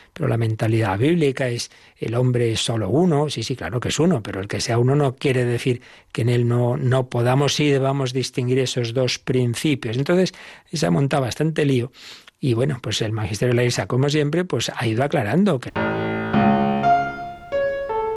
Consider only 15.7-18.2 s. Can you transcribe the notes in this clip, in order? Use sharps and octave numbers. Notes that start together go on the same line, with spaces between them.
A1
C#2
F5
C#5
A4